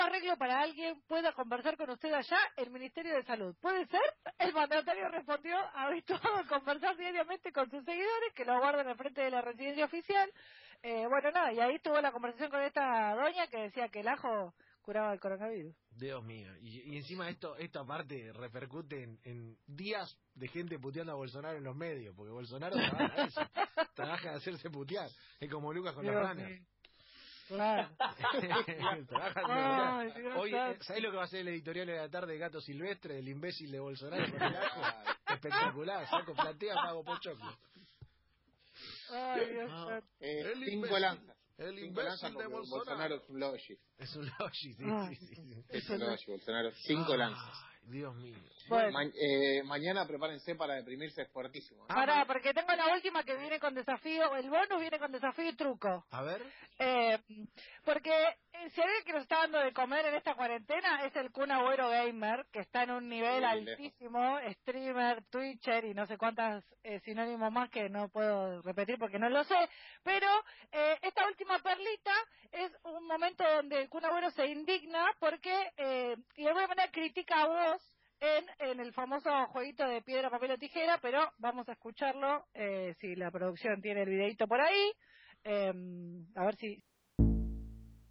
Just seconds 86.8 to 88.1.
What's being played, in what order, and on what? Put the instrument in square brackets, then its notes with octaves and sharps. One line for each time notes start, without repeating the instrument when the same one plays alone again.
[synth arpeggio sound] A1